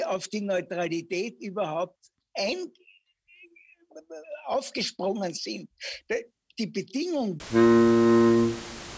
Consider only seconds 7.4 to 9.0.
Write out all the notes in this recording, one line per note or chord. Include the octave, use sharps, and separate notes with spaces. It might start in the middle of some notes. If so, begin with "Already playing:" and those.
A#2